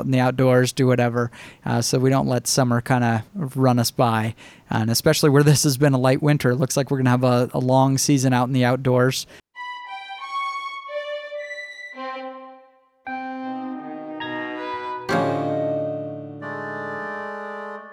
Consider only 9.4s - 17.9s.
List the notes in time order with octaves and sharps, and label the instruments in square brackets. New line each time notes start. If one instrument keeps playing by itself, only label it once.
[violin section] B5
G5
C#6
D5
B6
C4
[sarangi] C4 [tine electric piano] G5
[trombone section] B2 D#4
[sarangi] D#3
[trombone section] B2 [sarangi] D#4 [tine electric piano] A#5 G#6 A#6
[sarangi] B4
[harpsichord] A2 D3 [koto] F3 C#4 G4 [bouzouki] D#4 F#4 D#5
[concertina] G#3 A3 D5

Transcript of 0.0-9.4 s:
in the outdoors, do whatever. Uh, so we don't let summer kind of run us by. And especially where this has been a light winter, it looks like we're going to have a, a, long season out in the outdoors